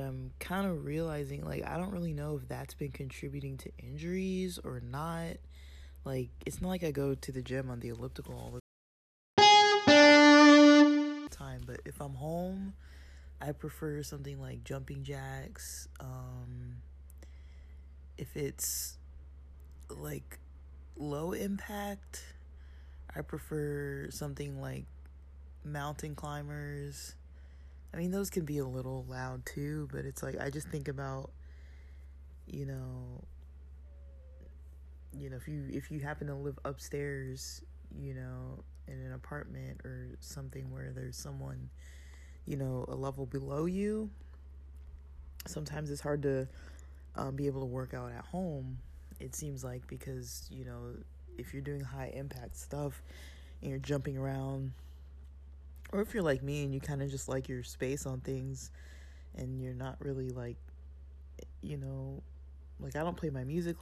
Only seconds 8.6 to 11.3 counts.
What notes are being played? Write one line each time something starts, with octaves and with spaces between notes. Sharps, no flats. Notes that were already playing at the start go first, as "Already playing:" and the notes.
G#4
D4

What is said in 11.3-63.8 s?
time but if i'm home i prefer something like jumping jacks um if it's like low impact, I prefer something like mountain climbers. I mean, those can be a little loud too, but it's like I just think about you know you know if you if you happen to live upstairs, you know, in an apartment or something where there's someone you know, a level below you, sometimes it's hard to um, be able to work out at home it seems like because you know if you're doing high impact stuff and you're jumping around or if you're like me and you kind of just like your space on things and you're not really like you know like I don't play my music